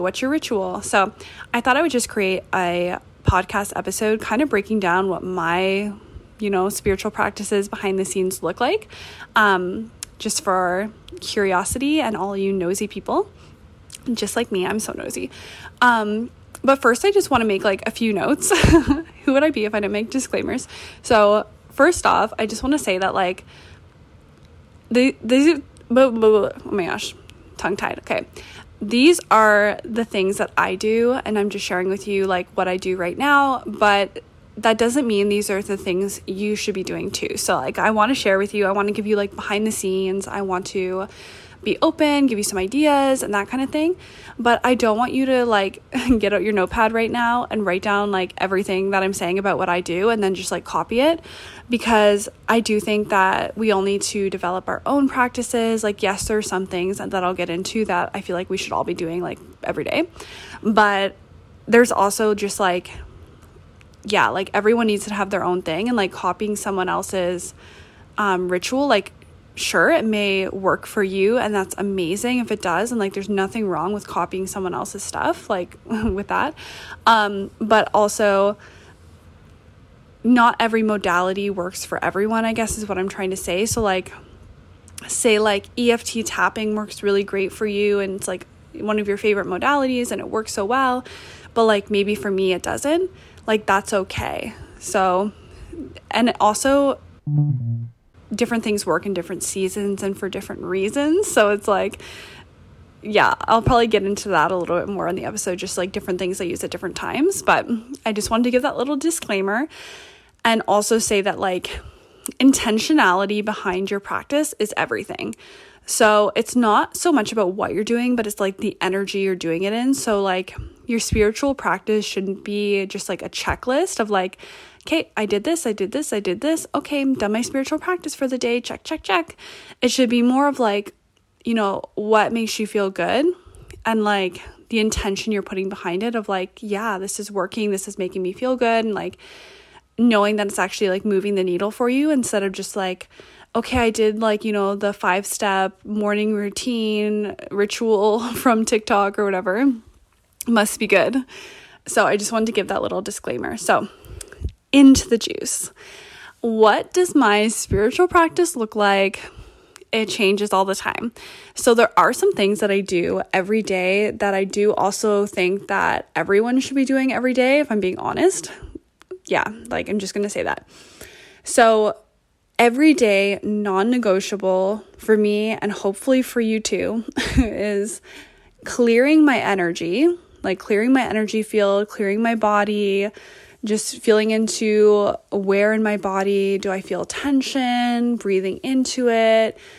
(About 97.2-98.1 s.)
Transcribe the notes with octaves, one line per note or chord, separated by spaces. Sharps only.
D3
D3
B2
A#2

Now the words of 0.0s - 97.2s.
What's your ritual? So I thought I would just create a podcast episode kind of breaking down what my, you know, spiritual practices behind the scenes look like. Um, just for curiosity and all you nosy people. Just like me, I'm so nosy. Um, but first, I just want to make like a few notes. Who would I be if I didn't make disclaimers? So, first off, I just want to say that like the these oh my gosh, tongue tied. Okay. These are the things that I do and I'm just sharing with you like what I do right now, but that doesn't mean these are the things you should be doing too. So like I want to share with you, I want to give you like behind the scenes. I want to be open, give you some ideas and that kind of thing. But I don't want you to like get out your notepad right now and write down like everything that I'm saying about what I do and then just like copy it because I do think that we all need to develop our own practices. Like, yes, there are some things that I'll get into that I feel like we should all be doing like every day. But there's also just like, yeah, like everyone needs to have their own thing and like copying someone else's um, ritual, like sure it may work for you and that's amazing if it does and like there's nothing wrong with copying someone else's stuff like with that. Um but also not every modality works for everyone i guess is what i'm trying to say. So like say like EFT tapping works really great for you and it's like one of your favorite modalities and it works so well but like maybe for me it doesn't like that's okay. So and it also